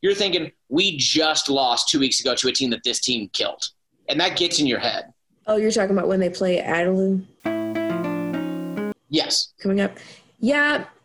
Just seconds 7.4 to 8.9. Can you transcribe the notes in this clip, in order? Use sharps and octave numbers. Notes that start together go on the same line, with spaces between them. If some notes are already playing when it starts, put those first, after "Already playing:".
A2 E4
E4
F3
D4
C#4 D#4
G#3